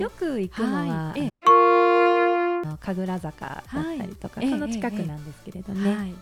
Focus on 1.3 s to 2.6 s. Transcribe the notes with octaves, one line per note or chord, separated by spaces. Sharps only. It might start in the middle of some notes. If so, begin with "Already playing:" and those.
F4 A#4 C#6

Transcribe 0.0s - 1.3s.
よく行くのは、はい。ええ。